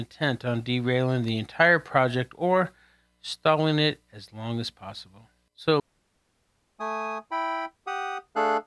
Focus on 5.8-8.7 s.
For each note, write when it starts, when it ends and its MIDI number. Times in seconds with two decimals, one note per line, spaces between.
6.80 7.18 57
6.80 7.18 80
6.80 7.18 87
7.31 7.65 64
7.31 7.65 79
7.31 7.65 83
7.87 8.18 67
7.87 8.18 78
7.87 8.18 87
8.36 8.57 57
8.36 8.57 62
8.36 8.57 68
8.36 8.57 69
8.36 8.57 77
8.36 8.57 90